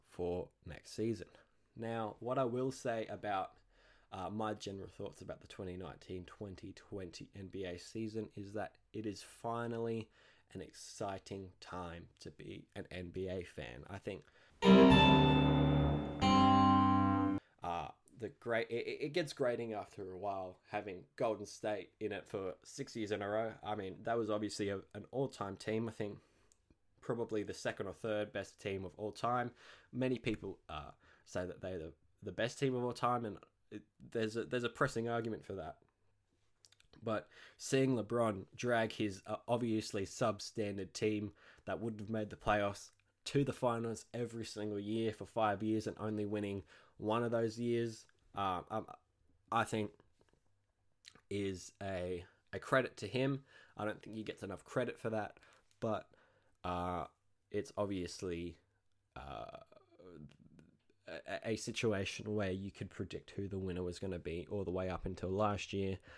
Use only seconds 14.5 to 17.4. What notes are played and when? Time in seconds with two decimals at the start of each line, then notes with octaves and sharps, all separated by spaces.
14.62 C2 G3 A#4
14.90 D2 D3 C4 A5
16.22 G2 C4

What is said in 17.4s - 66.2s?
uh, the great it, it gets grating after a while having Golden State in it for six years in a row. I mean, that was obviously a, an all time team. I think probably the second or third best team of all time. Many people uh, say that they're the, the best team of all time, and it, there's a, there's a pressing argument for that. But seeing LeBron drag his uh, obviously substandard team that wouldn't have made the playoffs to the finals every single year for five years and only winning one of those years, uh, um, I think is a a credit to him. I don't think he gets enough credit for that, but uh, it's obviously uh, a, a, situation where you could predict who the winner was going to be all the way up until last year,